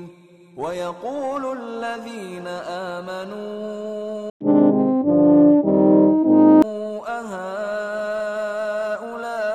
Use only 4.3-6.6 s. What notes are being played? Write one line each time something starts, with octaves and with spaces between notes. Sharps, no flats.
C3 D#3 G#3 C4 D4
C4
G2 D3 F3 D4
F2 D#3 G3 C4 D#4
A#2 G#3 C4 D#4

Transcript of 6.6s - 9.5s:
أهؤلاء